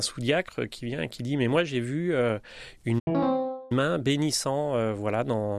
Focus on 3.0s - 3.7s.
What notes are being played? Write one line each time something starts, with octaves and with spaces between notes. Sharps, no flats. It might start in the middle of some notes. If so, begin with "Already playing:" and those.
E3
C#4
C4